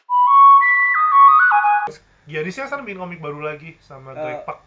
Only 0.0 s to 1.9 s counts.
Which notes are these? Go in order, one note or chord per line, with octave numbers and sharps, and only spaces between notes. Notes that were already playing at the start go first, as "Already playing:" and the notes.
B5
C#6
B6
D#6
C#6
D#6
F#6
G#5
G#5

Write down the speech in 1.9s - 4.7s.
Terus Giannisnya kan bikin komik baru lagi sama Eh, Greg Pak.